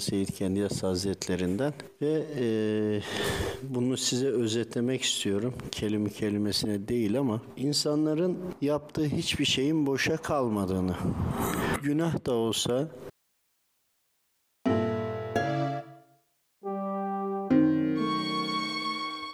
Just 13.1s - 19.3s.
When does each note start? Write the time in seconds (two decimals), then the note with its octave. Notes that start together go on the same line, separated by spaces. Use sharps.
14.66 G2 A#2 A4 E5
15.36 C#3 E4 D5 F5 G#6
16.64 G3 G4
17.50 F#2 D#3 C4
18.00 A3 C#6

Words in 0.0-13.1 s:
Seyit Kendiyas Hazretlerinden ve e, bunu size özetlemek istiyorum. Kelime kelimesine değil ama insanların yaptığı hiçbir şeyin boşa kalmadığını, günah da olsa